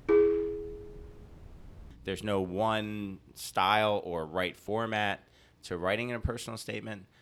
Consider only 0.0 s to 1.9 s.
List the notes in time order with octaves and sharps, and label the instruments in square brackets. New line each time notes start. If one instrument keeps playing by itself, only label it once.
[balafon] E4 G#4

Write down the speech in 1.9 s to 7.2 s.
There's no one style or right format to writing in a personal statement.